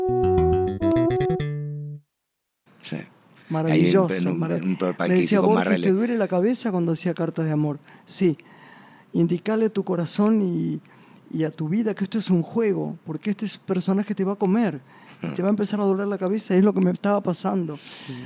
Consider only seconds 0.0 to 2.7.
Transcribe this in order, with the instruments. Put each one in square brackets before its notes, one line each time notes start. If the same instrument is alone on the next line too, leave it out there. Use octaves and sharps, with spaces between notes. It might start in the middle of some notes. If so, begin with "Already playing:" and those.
Already playing: [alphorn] F#4
[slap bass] B2
F#2
E2
F#2
G2
[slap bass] G2 [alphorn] E4
[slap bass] B2
[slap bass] B2 [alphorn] F#4
[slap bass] C#3
E3
D3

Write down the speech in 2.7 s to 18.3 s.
Sí. Maravilloso. Ahí en- en un- marav- un Me decía Marrele. ¿te duele la cabeza cuando hacía cartas de amor? Sí. Indicale a tu corazón y, y a tu vida que esto es un juego, porque este es un personaje te va a comer. Y Te va a empezar a doler la cabeza, es lo que me estaba pasando.